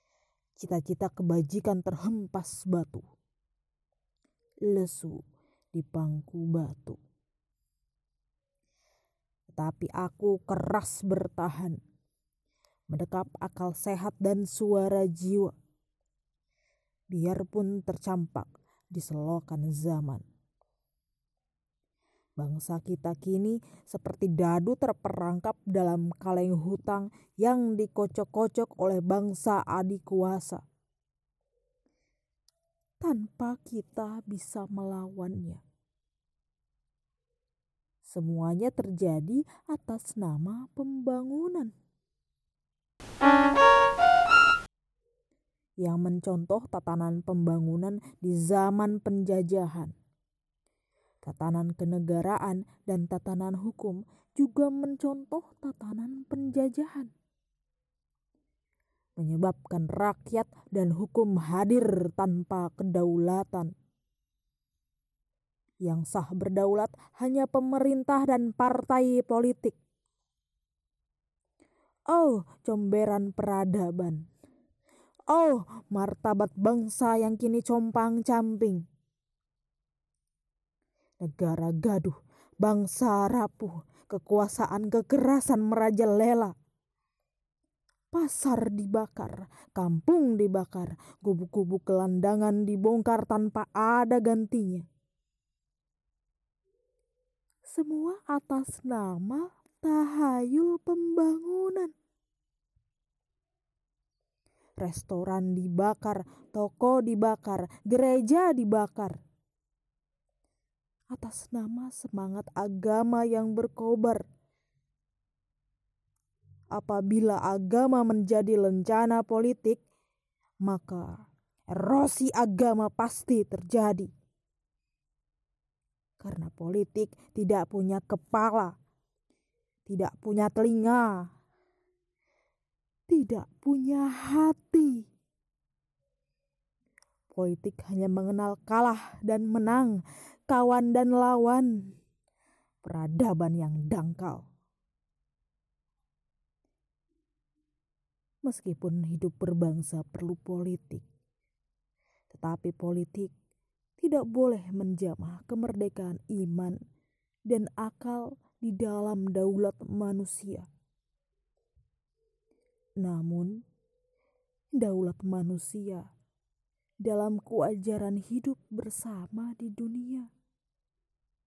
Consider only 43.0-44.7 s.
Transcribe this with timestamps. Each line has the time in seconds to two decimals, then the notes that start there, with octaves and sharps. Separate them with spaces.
43.21 C#4 D4
43.55 A#4 C#5
43.97 F5 F#5
44.27 E6 F6